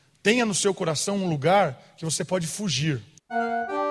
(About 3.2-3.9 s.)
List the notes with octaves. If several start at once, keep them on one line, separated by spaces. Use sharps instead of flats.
A#3 F#5
F5
F#5
D4 G4 G5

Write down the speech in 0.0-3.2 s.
tenha no seu coração um lugar que você pode fugir.